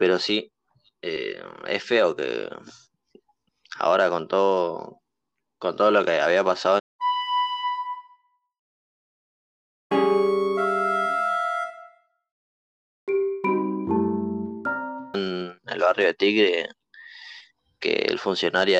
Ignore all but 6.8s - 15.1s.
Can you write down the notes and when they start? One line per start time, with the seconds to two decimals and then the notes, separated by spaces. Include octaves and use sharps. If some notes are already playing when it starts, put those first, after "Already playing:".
7.01 B5
9.91 G3 C#4 G#4 C#6
10.57 E5 F5
13.08 G4 D7
13.44 G3 C4 D#4 F#4 B5 D7
13.87 F#2 G3 A3 E4 G4 A5
14.65 C4 D5 A#5 F6